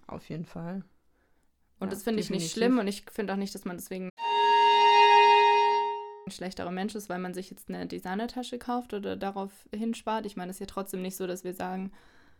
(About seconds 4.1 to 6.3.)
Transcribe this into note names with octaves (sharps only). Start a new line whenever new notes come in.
G#4 A#5